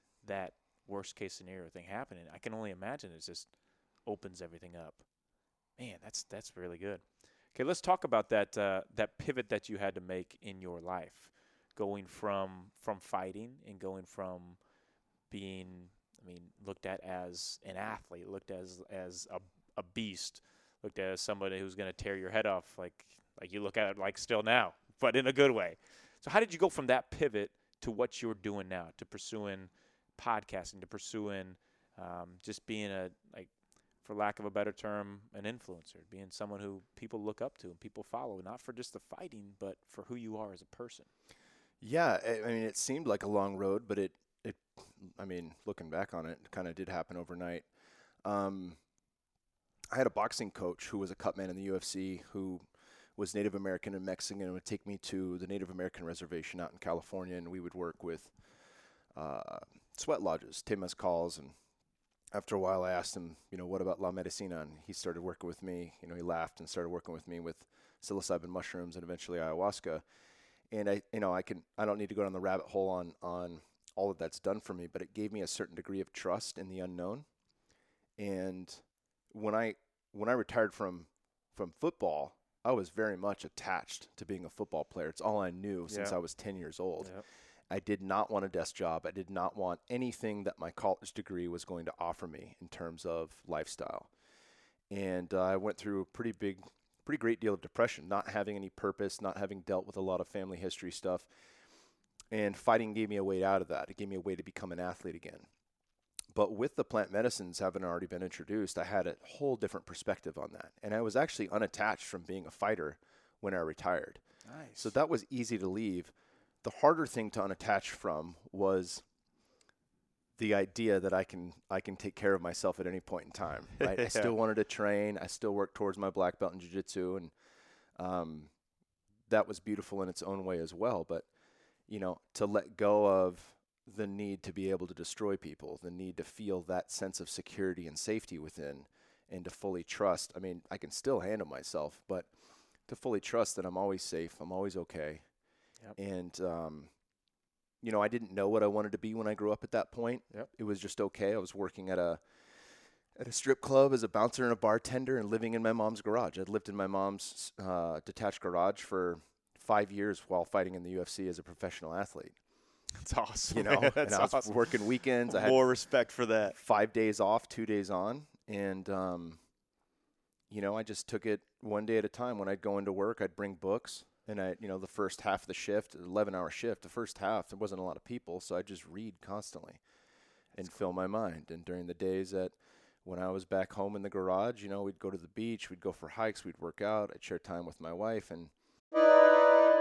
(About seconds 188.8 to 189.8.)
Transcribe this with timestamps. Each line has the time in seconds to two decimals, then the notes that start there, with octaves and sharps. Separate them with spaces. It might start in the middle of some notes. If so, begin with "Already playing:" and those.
188.94 D#4 E4 B4 D5 D#5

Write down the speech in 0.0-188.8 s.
that worst case scenario thing happening, I can only imagine it just opens everything up. Man, that's that's really good. Okay, let's talk about that uh, that pivot that you had to make in your life, going from from fighting and going from being, I mean, looked at as an athlete, looked as as a a beast, looked at as somebody who's going to tear your head off, like like you look at it like still now, but in a good way. So how did you go from that pivot to what you're doing now, to pursuing podcasting, to pursuing um, just being a like, for lack of a better term, an influencer, being someone who people look up to and people follow, not for just the fighting, but for who you are as a person. Yeah, I mean, it seemed like a long road, but it, it, I mean, looking back on it, kind of did happen overnight. Um, I had a boxing coach who was a cut man in the UFC who was Native American and Mexican and would take me to the Native American reservation out in California, and we would work with uh, sweat lodges, temazcals, and after a while, I asked him, you know, what about La Medicina? And he started working with me. You know, he laughed and started working with me with psilocybin mushrooms and eventually ayahuasca and I, you know, I can, I don't need to go down the rabbit hole on on all that that's done for me, but it gave me a certain degree of trust in the unknown. And when I when I retired from from football, I was very much attached to being a football player. It's all I knew since I was 10 years old. Yep. I did not want a desk job. I did not want anything that my college degree was going to offer me in terms of lifestyle. And uh, I went through a pretty big, pretty great deal of depression, not having any purpose, not having dealt with a lot of family history stuff. And fighting gave me a way out of that. It gave me a way to become an athlete again. But with the plant medicines having already been introduced, I had a whole different perspective on that. And I was actually unattached from being a fighter when I retired. Nice. So that was easy to leave. The harder thing to unattach from was the idea that I can I can take care of myself at any point in time. Right? I still wanted to train. I still worked towards my black belt in jiu-jitsu and um, that was beautiful in its own way as well, but you know, to let go of the need to be able to destroy people, the need to feel that sense of security and safety within and to fully trust. I mean, I can still handle myself, but to fully trust that I'm always safe, I'm always okay. Yep. And um, you know, I didn't know what I wanted to be when I grew up at that point. Yep. It was just okay. I was working at a at a strip club as a bouncer and a bartender and living in my mom's garage. I'd lived in my mom's uh, detached garage for five years while fighting in the UFC as a professional athlete. That's awesome. You know, man. and I was awesome. working weekends. I had More respect for that. five days off, two days on, and um, you know, I just took it one day at a time. When I'd go into work, I'd bring books, and I, you know, the first half of the shift, eleven-hour shift, the first half, there wasn't a lot of people, so I just read constantly and fill my mind. And during the days that when I was back home in the garage, you know, we'd go to the beach, we'd go for hikes, we'd work out, I'd share time with my wife, and